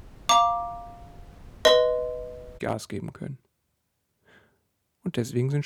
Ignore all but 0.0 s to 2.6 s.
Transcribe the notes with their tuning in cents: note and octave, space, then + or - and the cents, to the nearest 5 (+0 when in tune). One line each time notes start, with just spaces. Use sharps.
F5 +0 A#5 +15 D6 +0
B4 +0 D#5 +5 C6 -15